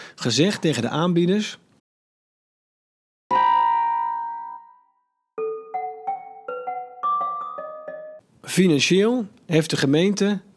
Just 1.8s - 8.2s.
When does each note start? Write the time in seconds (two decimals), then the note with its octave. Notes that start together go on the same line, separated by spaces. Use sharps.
3.31 G5 A#5 B5
5.38 A4
5.74 F#5
6.07 G5
6.48 B4
6.67 F#5
7.03 D6
7.21 F5
7.41 D#6
7.58 D#5
7.88 D#5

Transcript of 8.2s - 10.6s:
financieel heeft de gemeente